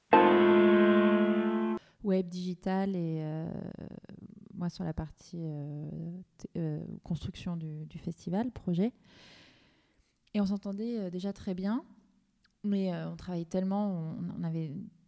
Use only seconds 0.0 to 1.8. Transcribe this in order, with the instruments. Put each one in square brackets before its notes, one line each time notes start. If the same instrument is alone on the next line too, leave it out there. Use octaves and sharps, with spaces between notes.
[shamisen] D#3 C4 A5 [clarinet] G#3 [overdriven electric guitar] A3 G#4 [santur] F4 B5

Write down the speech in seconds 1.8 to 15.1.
web digital et euh, moi sur la partie euh, construction du, du festival, projet. Et on s'entendait déjà très bien, mais euh, on travaillait tellement, on, on avait